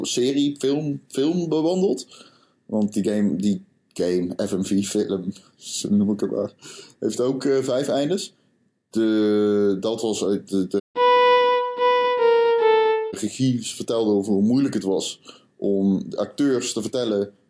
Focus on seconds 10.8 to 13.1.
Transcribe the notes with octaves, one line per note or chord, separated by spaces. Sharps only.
B4
B4
A#4
A4